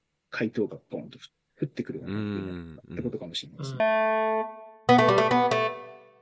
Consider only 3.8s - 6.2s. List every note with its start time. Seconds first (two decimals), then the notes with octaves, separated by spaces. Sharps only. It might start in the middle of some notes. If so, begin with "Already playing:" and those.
Already playing: A3
4.89 B3
4.98 A3
5.08 G3
5.18 A3
5.31 B3
5.51 A3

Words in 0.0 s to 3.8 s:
回答がポンと降ってくるような、ってことかもしれないですね。